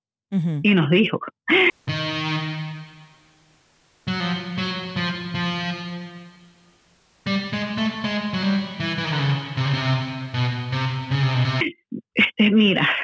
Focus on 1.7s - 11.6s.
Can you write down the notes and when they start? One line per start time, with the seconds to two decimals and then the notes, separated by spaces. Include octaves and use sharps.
1.89 D#3
4.07 F#3
4.20 F3
4.58 F#3
4.96 F3
5.35 F3
7.27 G3
7.53 G#3
7.78 A3
8.04 G#3
8.33 F#3
8.42 G3
8.80 E3
8.98 E3
9.05 D#3
9.12 D3
9.19 C#3
9.57 C3
9.66 C#3
9.74 C3
10.34 B2
10.72 C3
11.11 C#3
11.23 C3
11.34 B2
11.45 C3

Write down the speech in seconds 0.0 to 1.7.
Ujú. y nos dijo,